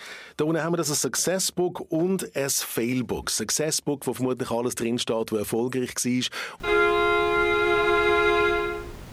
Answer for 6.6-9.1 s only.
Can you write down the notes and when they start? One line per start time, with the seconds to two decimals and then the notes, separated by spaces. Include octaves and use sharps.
6.64 F4 G#4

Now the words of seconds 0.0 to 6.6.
Da unten haben wir das ein Successbook und ein Failbook. Successbook, wo vermutlich alles drinsteht, was erfolgreich war.